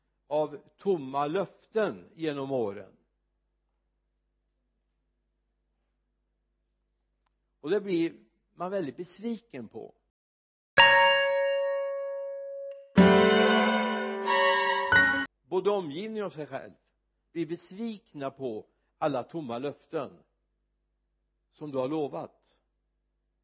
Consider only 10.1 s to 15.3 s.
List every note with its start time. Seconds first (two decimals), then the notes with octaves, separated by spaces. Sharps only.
10.78 C#5 A#5
12.98 G3 A3 C5 F#5
14.25 C#5 A#5 B5
14.92 C#4 F#6 A#6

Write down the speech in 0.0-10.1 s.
av tomma löften genom åren. Och det blir man väldigt besviken på.